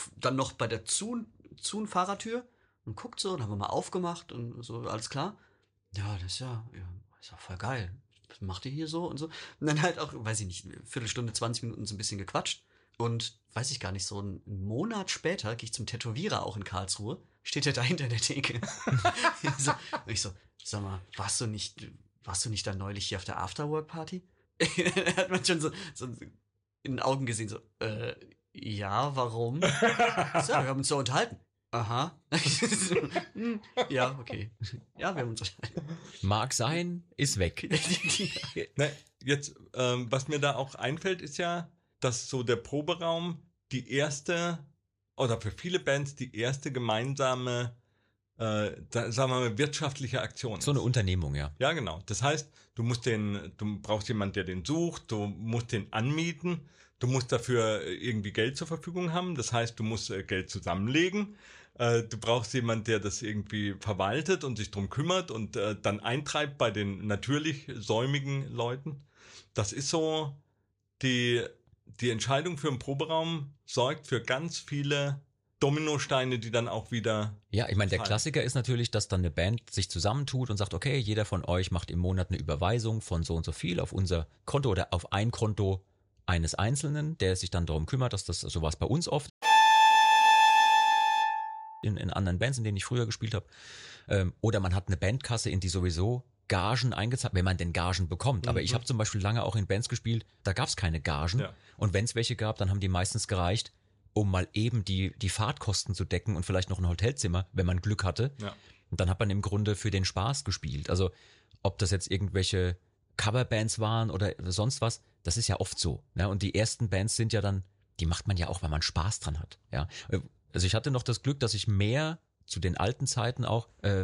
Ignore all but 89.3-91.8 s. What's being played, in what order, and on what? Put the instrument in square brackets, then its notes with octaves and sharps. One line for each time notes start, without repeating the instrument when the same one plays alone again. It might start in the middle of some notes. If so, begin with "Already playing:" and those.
[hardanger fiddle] G#5 A5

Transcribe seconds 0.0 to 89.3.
dann noch bei der Zun, Zun-Fahrertür und guckt so, dann haben wir mal aufgemacht und so, alles klar. Ja, das ist ja, ja, ist ja voll geil. Was macht ihr hier so und so? Und dann halt auch, weiß ich nicht, eine Viertelstunde, 20 Minuten so ein bisschen gequatscht. Und weiß ich gar nicht, so einen Monat später gehe ich zum Tätowierer auch in Karlsruhe, steht er da hinter der Theke. so, und ich so, sag mal, warst du nicht, warst du nicht da neulich hier auf der Afterwork-Party? da hat man schon so, so in den Augen gesehen, so, äh, ja, warum? so, wir haben uns so unterhalten. Aha. Ja, okay. Ja, wir haben uns unterhalten. Mag sein, ist weg. Ne, jetzt, ähm, was mir da auch einfällt, ist ja, dass so der Proberaum die erste, oder für viele Bands die erste gemeinsame, äh, da, sagen wir mal, wirtschaftliche Aktion So eine ist. Unternehmung, ja. Ja, genau. Das heißt, du musst den, du brauchst jemanden, der den sucht, du musst den anmieten, du musst dafür äh, irgendwie Geld zur Verfügung haben. Das heißt, du musst äh, Geld zusammenlegen. Äh, du brauchst jemanden, der das irgendwie verwaltet und sich drum kümmert und äh, dann eintreibt bei den natürlich säumigen Leuten. Das ist so die, die Entscheidung für einen Proberaum sorgt für ganz viele Dominosteine, die dann auch wieder Ja, ich meine, der. Klassiker ist natürlich, dass dann eine Band sich zusammentut und sagt, okay, jeder von euch macht im Monat eine Überweisung von so und so viel auf unser Konto oder auf ein Konto eines Einzelnen, der sich dann darum kümmert, dass das, so war es bei uns oft